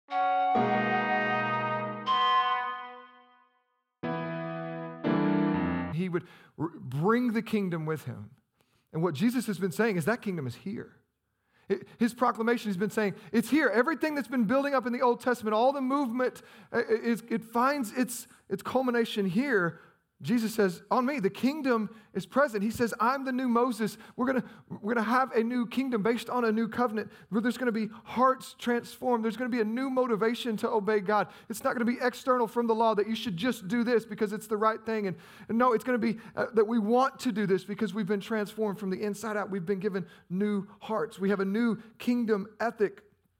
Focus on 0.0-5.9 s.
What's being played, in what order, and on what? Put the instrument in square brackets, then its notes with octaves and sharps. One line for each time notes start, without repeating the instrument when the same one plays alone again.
[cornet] C#4 [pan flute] F#5
[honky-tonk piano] B2 G#3 A#3 [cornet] D#4
[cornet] B3 [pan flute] C6
[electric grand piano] E3 B3 E4
D3 E3 G3 A#3 D4 E4
F2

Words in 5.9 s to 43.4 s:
he would r- bring the kingdom with him. And what Jesus has been saying is that kingdom is here. His proclamation, he's been saying, it's here. Everything that's been building up in the Old Testament, all the movement, uh, it finds its, its culmination here Jesus says, On me, the kingdom is present. He says, I'm the new Moses. We're going we're gonna have a new kingdom based on a new covenant where there's going to be hearts transformed. There's going to be a new motivation to obey God. It's not going to be external from the law that you should just do this because it's the right thing. And, and no, it's going to be uh, that we want to do this because we've been transformed from the inside out. We've been given new hearts. We have a new kingdom ethic,